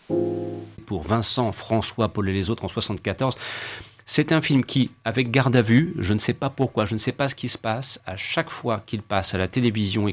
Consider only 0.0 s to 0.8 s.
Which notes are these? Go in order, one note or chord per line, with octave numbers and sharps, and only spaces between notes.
G#2 E3 G#3 C4 F4